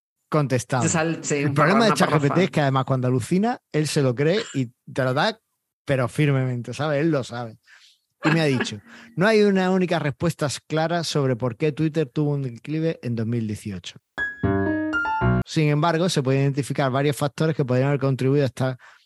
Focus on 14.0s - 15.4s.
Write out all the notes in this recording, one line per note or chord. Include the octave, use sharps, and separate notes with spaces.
G#6
G2
D#4
F6
A5
B1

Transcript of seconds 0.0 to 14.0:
contestado. el problema de ChatGPT es que además cuando alucina, él se lo cree y te lo da, pero firmemente, ¿sabes? Él lo sabe. Y me ha dicho, no hay una única respuesta clara sobre por qué Twitter tuvo un declive en 2018.